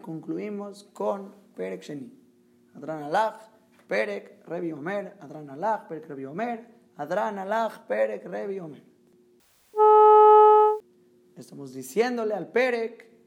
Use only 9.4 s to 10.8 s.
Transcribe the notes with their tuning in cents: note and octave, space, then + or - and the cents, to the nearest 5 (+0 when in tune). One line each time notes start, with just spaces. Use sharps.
G#4 +45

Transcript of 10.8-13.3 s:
Estamos diciéndole al Perek,